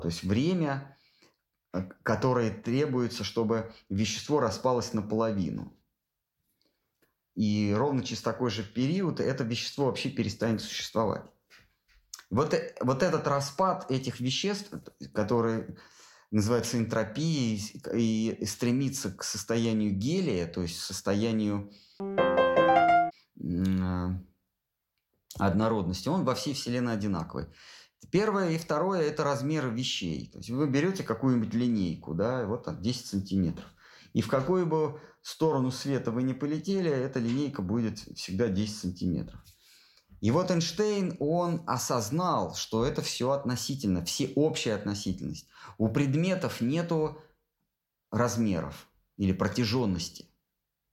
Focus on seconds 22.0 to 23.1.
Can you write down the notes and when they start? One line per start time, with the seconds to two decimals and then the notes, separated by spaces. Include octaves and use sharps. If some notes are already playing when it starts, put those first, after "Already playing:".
Already playing: G3
22.18 F2 C5
22.37 C5
22.56 E3 C5
22.68 G5
22.76 F5
22.88 F5